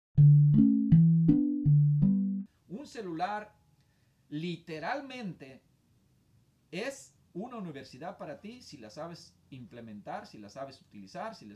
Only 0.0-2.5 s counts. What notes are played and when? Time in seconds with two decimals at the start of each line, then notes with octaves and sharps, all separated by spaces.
0.18 D3
0.54 A3 C#4
0.92 E3
1.28 B3 D4
1.65 D3
2.02 G3 B3